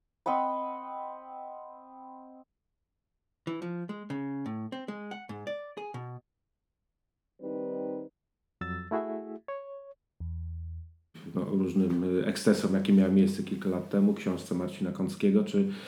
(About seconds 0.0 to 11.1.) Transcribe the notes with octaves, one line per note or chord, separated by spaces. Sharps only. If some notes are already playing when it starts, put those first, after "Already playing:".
C4 D#5 F#5 B5
E3
F3
G#3
C#3
A2
C4
G#3
F#5
G#2
D5
G#4
B2
D#3 G3 C4 D#4 B4
F2 F#3 E6 A6
A3 E4 F#4 G#4 E5
C#5
E2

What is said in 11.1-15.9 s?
no, różnym ekscesom, jakie miały miejsce kilka lat temu, książce Marcina Kąckiego, czy